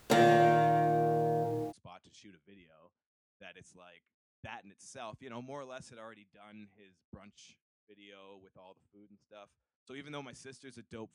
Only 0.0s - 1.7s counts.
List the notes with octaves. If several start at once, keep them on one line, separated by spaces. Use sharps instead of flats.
A#2 D#3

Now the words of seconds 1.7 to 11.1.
spot to shoot a video that it's like that in itself, you know, more or less had already done his brunch video with all the food and stuff. So even though my sister's a dope